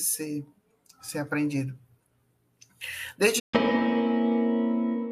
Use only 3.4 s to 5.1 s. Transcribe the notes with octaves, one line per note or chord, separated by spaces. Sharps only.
A#3 C4 C#4 E4 A#4 B4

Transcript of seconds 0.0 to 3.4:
ser, ser aprendido. Desde